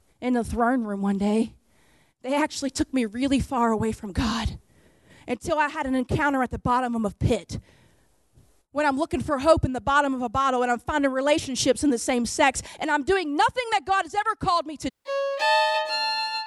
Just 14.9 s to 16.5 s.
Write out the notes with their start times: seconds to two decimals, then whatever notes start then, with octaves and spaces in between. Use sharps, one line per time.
15.06 C#5
15.39 D#5 A5
15.86 A5 F6